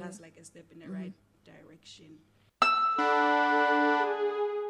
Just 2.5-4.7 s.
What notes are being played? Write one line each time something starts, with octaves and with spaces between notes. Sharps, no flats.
E6
D4 A4 F#5 B5
G#4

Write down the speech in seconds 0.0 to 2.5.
that's like a step in the Mhm. right direction,